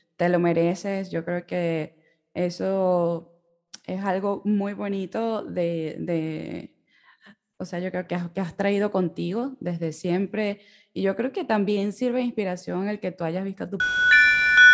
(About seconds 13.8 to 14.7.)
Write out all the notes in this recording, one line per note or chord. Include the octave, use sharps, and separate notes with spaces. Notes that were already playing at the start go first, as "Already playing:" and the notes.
Already playing: F#6
A6 D7
F#6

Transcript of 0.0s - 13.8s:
te lo mereces. Yo creo que eso es algo muy bonito de, de o sea, yo creo que has, que has, traído contigo desde siempre. Y yo creo que también sirve de inspiración el que tú hayas visto a tu